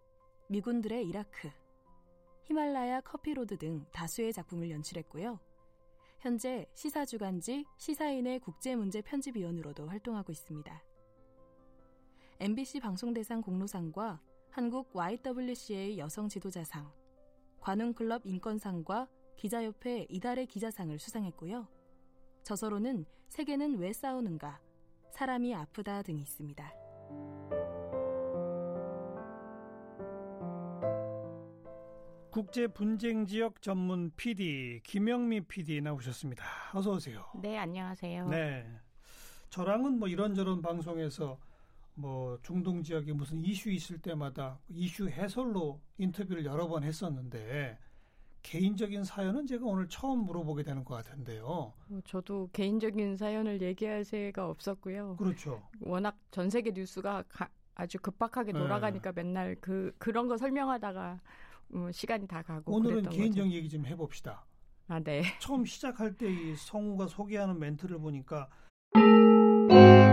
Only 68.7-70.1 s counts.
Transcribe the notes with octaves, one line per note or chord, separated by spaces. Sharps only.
A3 G#4 A#4
G#2 C4 F#4 E5 F#5